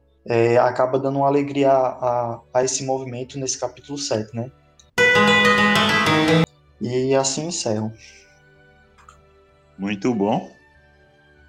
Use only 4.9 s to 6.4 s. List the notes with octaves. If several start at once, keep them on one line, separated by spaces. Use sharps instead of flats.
B4
G#3
B4
D#5
G#3
A3
E4
D#3
E3